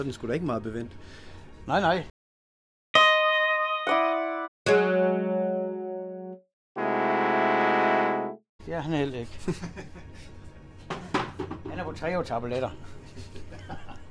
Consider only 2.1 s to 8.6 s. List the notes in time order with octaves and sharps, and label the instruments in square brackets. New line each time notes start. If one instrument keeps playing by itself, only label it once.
[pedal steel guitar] D#5 [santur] C6
[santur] E4 D5 F#5
[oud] F#3 G#3
[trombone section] C3 G#3 A3 D#4 E4 F#4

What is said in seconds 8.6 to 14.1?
det er han heller ikke. han er på Treo-tabletter.